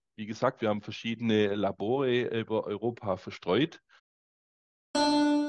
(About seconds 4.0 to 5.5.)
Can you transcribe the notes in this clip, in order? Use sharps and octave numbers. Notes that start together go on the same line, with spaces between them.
D4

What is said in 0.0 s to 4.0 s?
wie gesagt, wir haben verschiedene Labore über Europa verstreut.